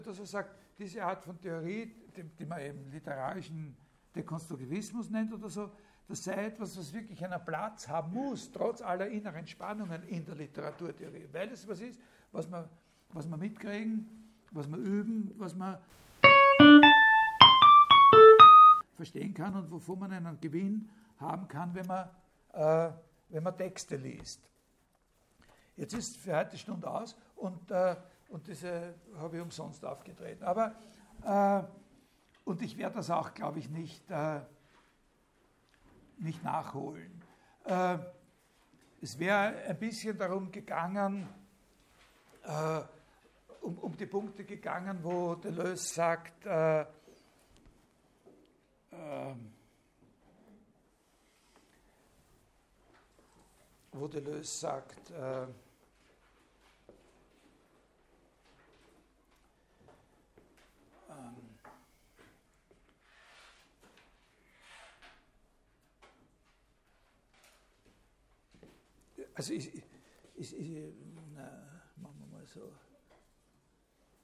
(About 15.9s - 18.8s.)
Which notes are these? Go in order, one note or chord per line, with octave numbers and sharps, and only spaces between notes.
C#5
D4
A5
C6
D6
C#6
A4
D#6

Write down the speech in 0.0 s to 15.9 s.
dass er sagt, diese Art von Theorie, die, die man eben literarischen Dekonstruktivismus nennt oder so, das sei etwas, was wirklich einen Platz haben muss, trotz aller inneren Spannungen in der Literaturtheorie, weil es was ist, was man, was man mitkriegen, was man üben, was man